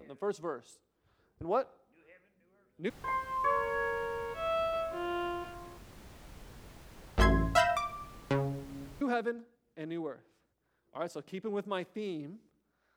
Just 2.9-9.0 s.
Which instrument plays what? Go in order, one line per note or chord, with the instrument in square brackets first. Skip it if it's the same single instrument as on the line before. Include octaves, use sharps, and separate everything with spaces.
[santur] C5 C6
[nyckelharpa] A#4 [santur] C#5
[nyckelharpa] E5
F4
[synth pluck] A1 F#2 E5 C6 G#6
E5 F5 B5 G6 A#6 E7
D6
C#3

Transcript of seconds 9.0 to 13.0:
New heaven and new earth. All right, so keeping with my theme